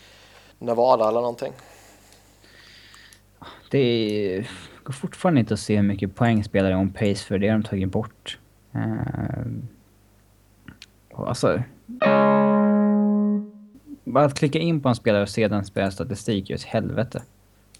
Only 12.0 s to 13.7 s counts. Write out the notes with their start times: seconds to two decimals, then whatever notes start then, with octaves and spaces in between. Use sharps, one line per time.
12.02 G#3 C#5 D#5